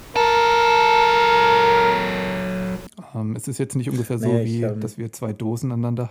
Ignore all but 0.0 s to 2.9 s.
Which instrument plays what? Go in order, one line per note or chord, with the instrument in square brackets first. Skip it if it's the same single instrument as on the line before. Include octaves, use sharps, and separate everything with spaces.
[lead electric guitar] F#3 A4 [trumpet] A#4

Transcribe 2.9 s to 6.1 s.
Ähm, es ist jetzt nicht ungefähr so, nee, wie ähm, dass wir zwei Dosen aneinander